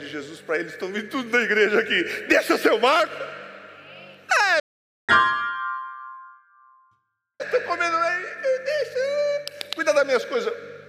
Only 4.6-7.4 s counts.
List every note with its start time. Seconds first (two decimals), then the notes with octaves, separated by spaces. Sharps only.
5.09 C6 D6 F6 G6 G#6 A#6